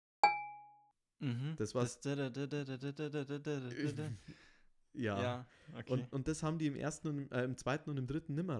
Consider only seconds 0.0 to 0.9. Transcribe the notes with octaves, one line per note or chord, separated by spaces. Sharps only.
G#5